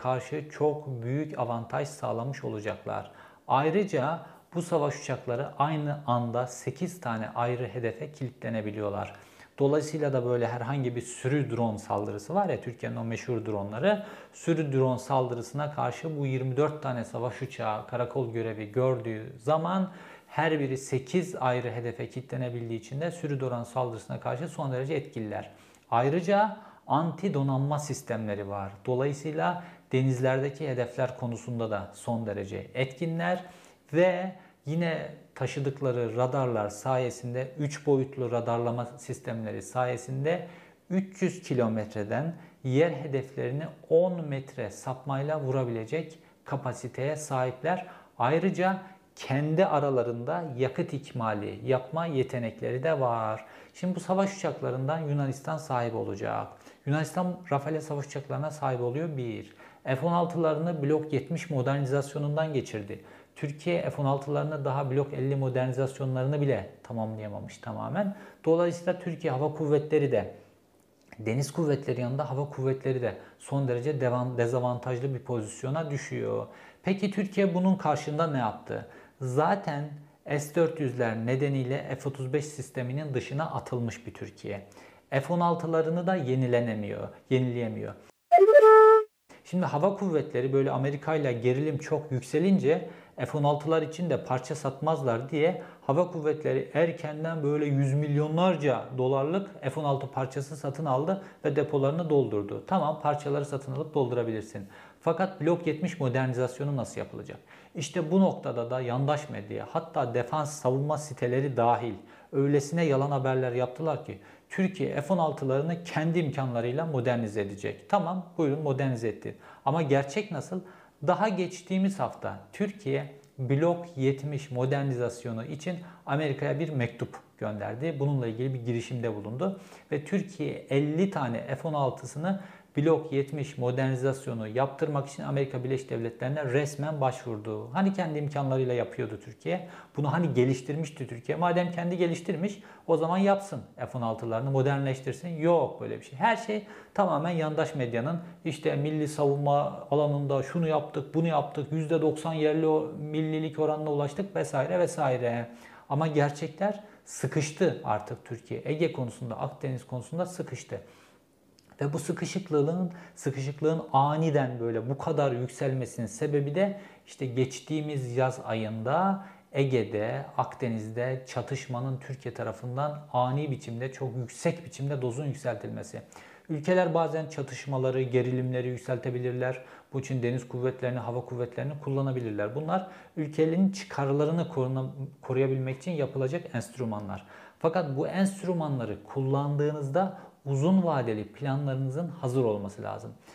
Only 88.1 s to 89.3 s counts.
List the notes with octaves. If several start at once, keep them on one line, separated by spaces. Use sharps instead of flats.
F5
G4
A4
D5
A4